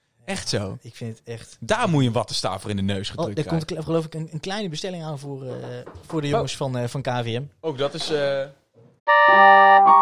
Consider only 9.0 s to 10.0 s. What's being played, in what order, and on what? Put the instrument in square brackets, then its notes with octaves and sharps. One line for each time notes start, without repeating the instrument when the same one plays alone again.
[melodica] D5 A#5
[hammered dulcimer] G3 G4
A#5 C#6 D6